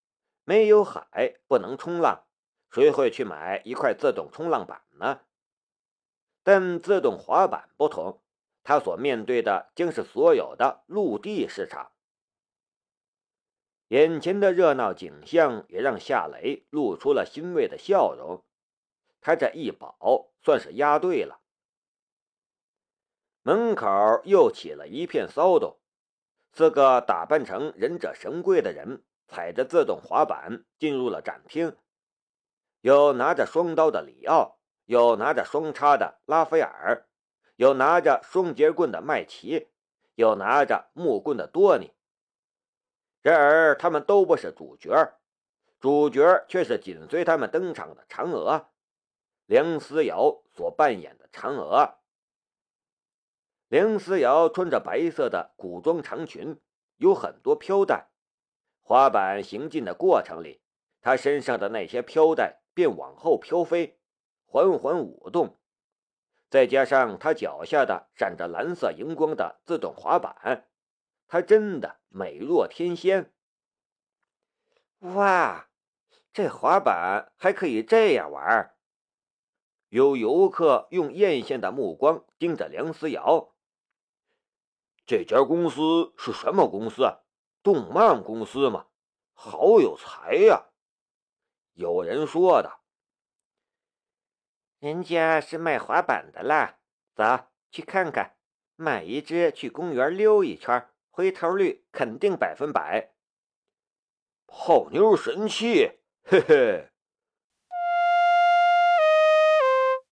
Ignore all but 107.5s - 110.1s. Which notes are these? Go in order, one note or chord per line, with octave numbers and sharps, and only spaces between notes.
F5
D#5
C5